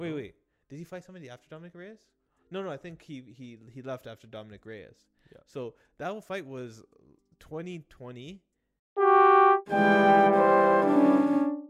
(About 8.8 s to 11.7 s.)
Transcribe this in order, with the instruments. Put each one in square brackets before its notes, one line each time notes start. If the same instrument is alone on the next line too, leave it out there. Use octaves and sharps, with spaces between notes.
[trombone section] F#4 G4
[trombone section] E3 G3 [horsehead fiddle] G#3 G5
[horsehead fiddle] C5
C#4 D4